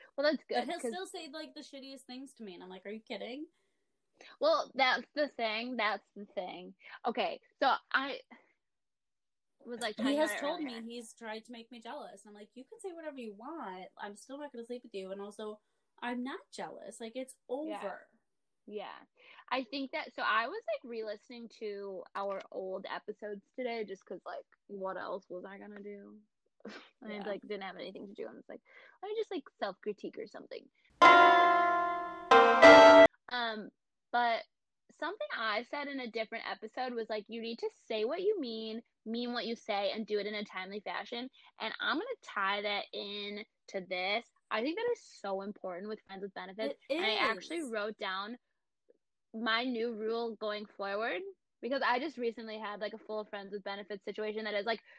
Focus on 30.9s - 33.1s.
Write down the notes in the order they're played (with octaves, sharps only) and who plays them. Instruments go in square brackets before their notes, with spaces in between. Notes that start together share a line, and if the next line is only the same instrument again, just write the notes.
[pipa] F#3 E4 F4
A#3 C4
[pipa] G3 D4 A#4 [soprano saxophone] E5